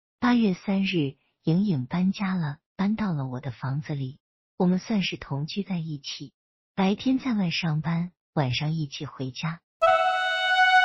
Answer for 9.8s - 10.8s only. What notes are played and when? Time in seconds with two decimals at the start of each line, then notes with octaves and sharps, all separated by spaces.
9.82 E5
9.87 F#5